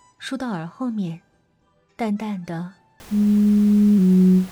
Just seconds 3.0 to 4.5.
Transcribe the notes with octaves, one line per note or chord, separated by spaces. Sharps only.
G#3
F#3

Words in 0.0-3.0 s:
梳到耳后面，淡淡的